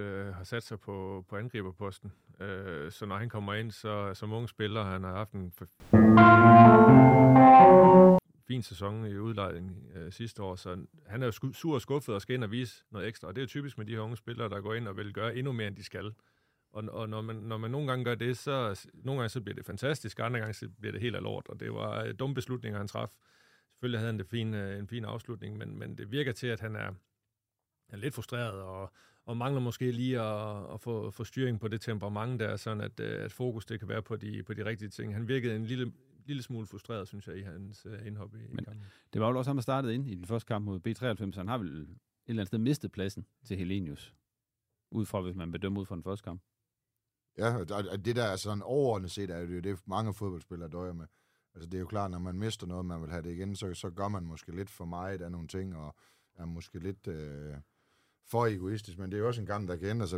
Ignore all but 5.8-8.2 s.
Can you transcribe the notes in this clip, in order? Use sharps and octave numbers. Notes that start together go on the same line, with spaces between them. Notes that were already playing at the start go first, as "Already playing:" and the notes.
A2
F4
A#2
A3
C3
C3
C4
F#3
F#3